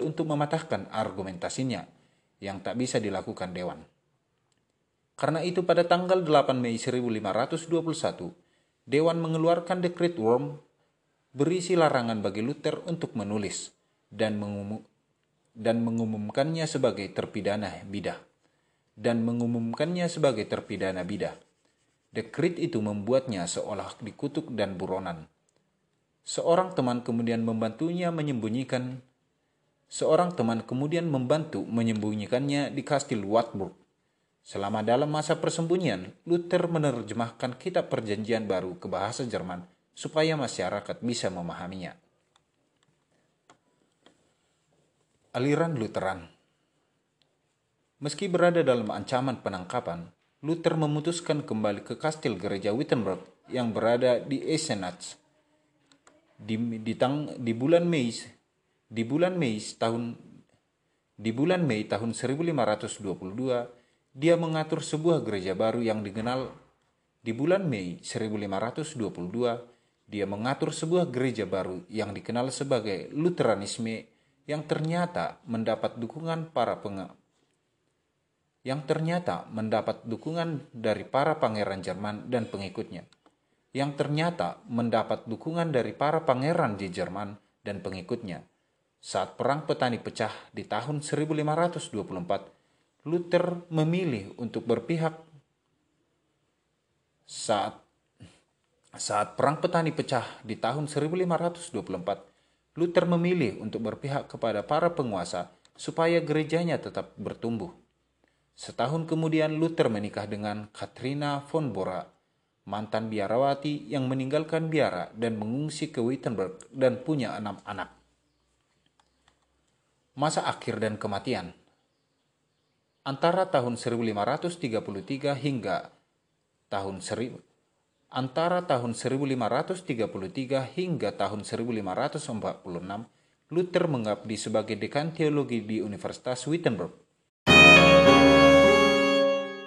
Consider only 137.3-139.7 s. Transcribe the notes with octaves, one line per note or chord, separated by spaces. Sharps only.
D#2 C#3 F3 G#3 D#5
C#5
D#2 C#3 G#3 C#4 G4 C#5
G3 C#4 G#4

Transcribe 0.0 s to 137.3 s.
untuk mematahkan argumentasinya yang tak bisa dilakukan dewan. Karena itu pada tanggal 8 Mei 1521, Dewan mengeluarkan dekret Worm berisi larangan bagi Luther untuk menulis dan, mengumum, dan mengumumkannya sebagai terpidana bidah dan mengumumkannya sebagai terpidana bidah. Dekrit itu membuatnya seolah dikutuk dan buronan. Seorang teman kemudian membantunya menyembunyikan Seorang teman kemudian membantu menyembunyikannya di kastil Wartburg Selama dalam masa persembunyian, Luther menerjemahkan kitab perjanjian baru ke bahasa Jerman supaya masyarakat bisa memahaminya. Aliran Lutheran Meski berada dalam ancaman penangkapan, Luther memutuskan kembali ke kastil gereja Wittenberg yang berada di Eisenach. Di, di, tang, di bulan Mei di bulan Mei tahun di bulan Mei tahun 1522 dia mengatur sebuah gereja baru yang dikenal di bulan Mei 1522 dia mengatur sebuah gereja baru yang dikenal sebagai Lutheranisme yang ternyata mendapat dukungan para peng yang ternyata mendapat dukungan dari para pangeran Jerman dan pengikutnya. Yang ternyata mendapat dukungan dari para pangeran di Jerman dan pengikutnya. Saat perang petani pecah di tahun 1524 Luther memilih untuk berpihak saat saat perang petani pecah di tahun 1524, Luther memilih untuk berpihak kepada para penguasa supaya gerejanya tetap bertumbuh. Setahun kemudian Luther menikah dengan Katrina von Bora, mantan biarawati yang meninggalkan biara dan mengungsi ke Wittenberg dan punya enam anak. Masa akhir dan kematian antara tahun 1533 hingga tahun 1000 antara tahun 1533 hingga tahun 1546 Luther mengabdi sebagai dekan teologi di Universitas Wittenberg.